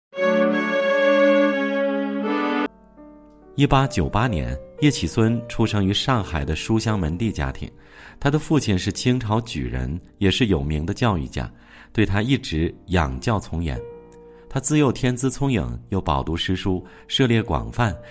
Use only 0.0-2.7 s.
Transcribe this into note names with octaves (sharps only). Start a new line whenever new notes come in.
F#3 A3 D4 C#5
C#5
G#3 D4
G#3 C#4
G#3 B3 D4 A4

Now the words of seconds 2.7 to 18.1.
一八九八年，叶启孙出生于上海的书香门第家庭，他的父亲是清朝举人，也是有名的教育家，对他一直养教从严。他自幼天资聪颖，又饱读诗书，涉猎广泛，